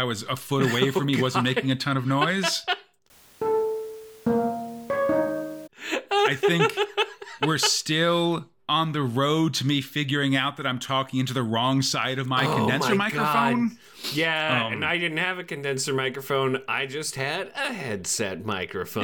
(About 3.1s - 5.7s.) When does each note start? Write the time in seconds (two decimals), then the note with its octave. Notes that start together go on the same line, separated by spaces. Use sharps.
3.42 A4
4.26 A#3
4.90 C#5
5.09 D#4